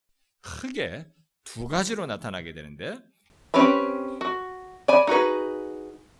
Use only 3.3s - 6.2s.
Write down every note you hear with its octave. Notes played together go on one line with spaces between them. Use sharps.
C4 C#4 G4 B4 B5
F#4
D5 G#5 B5
D#4 F#4 G#4 B4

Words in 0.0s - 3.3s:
크게 두 가지로 나타나게 되는데